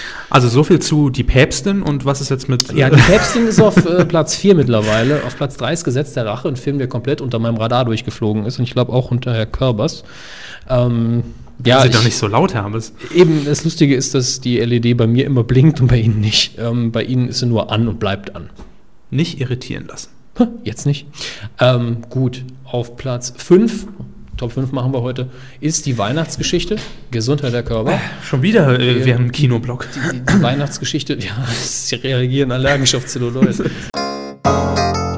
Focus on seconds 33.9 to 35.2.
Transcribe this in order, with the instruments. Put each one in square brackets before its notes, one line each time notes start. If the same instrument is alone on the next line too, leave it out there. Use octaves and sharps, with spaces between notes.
[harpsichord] C#2 F4
[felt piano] F1 F5 D#6 [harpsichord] C#3 G#3 A3
[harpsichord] F4 G4 D#5
A4